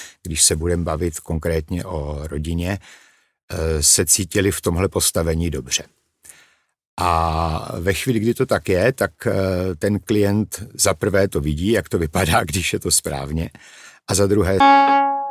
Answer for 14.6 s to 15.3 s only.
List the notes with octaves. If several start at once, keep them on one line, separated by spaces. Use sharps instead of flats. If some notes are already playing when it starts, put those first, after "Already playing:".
Already playing: C#4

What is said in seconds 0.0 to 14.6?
když se budeme bavit konkrétně o rodině, eh, se cítili v tomhle postavení dobře. A ve chvíli, kdy to tak je, tak eh, ten klient za prvé to vidí, jak to vypadá, když je to správně, a za druhé